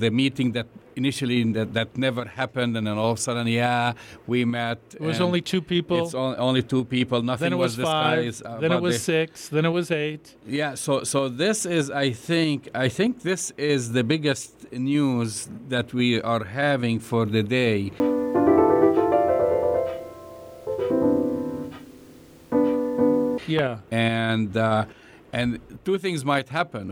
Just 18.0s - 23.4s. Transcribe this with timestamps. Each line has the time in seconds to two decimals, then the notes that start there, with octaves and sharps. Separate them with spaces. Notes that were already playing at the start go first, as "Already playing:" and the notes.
Already playing: B3 D4
18.35 D4 F4
18.47 E4 G4
18.58 F4 A4
18.69 G4 B4
18.82 E4 G4
18.97 F4 A4
19.12 D5 F5
19.28 C5 E5
19.39 B4 D5
19.51 A4 C5
19.62 B4 D5
19.74 C5 E5
20.67 A4 C5
20.78 G4 B4
20.90 C4 E4
21.02 B3 D4
22.52 B3 D4
22.98 B3 D4